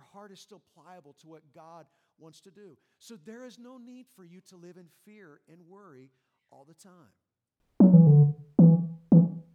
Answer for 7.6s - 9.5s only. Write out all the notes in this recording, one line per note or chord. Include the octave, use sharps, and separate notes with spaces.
F#3
E3
D3
E3
E3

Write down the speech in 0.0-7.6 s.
heart is still pliable to what God wants to do. So there is no need for you to live in fear and worry all the time.